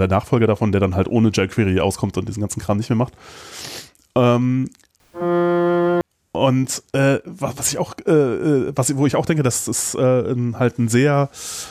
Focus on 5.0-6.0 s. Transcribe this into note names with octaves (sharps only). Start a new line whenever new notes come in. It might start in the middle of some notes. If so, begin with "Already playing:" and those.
F3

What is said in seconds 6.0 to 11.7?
und äh, was ich auch, äh, äh, was, wo ich auch denke, das ist äh, halt ein sehr